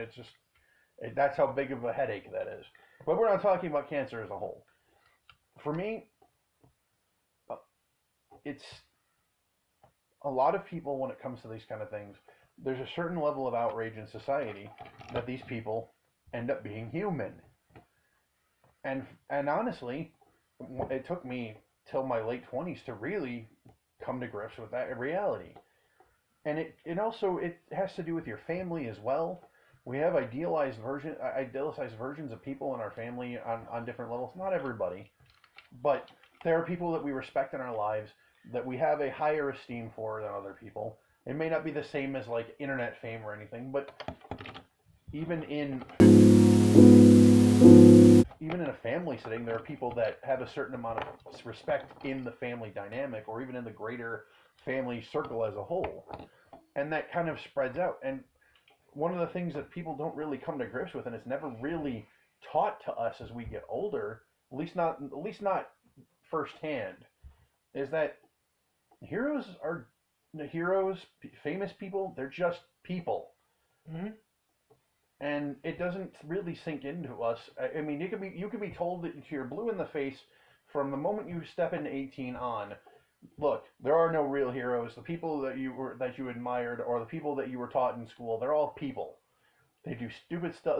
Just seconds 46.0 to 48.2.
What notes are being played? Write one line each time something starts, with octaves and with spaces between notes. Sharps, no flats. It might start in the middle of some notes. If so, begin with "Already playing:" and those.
Already playing: G#2 F3 B3
G#2 F3 B3
G#2 F3 B3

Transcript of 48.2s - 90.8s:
even in a family setting, there are people that have a certain amount of respect in the family dynamic, or even in the greater family circle as a whole, and that kind of spreads out. And one of the things that people don't really come to grips with, and it's never really taught to us as we get older, at least not at least not firsthand, is that heroes are heroes, famous people. They're just people hmm and it doesn't really sink into us. I mean, you could be you could be told that you're blue in the face from the moment you step into 18 on. Look, there are no real heroes. The people that you were that you admired or the people that you were taught in school, they're all people. They do stupid stuff.